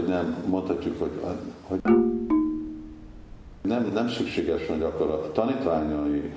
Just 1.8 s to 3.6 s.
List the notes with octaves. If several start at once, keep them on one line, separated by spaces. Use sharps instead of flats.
A3 A#3 F4 G4
D#4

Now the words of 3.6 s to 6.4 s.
nem, nem szükséges, hogy akkor a tanítványai